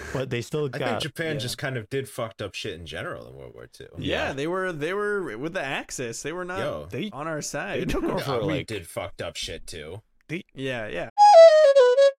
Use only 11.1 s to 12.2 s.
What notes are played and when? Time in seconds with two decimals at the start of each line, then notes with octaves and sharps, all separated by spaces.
11.18 G#5
11.34 E5
11.48 D#5
11.64 C#5
11.75 C#5
11.80 B4
11.96 C#5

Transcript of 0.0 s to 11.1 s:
But they still I got. think Japan yeah. just kind of did fucked up shit in general in World War II. Yeah, Yeah. they were they were with the Axis. They were not Yo, they- on our they side. took Yeah, over we like did fucked up shit too. yeah, yeah.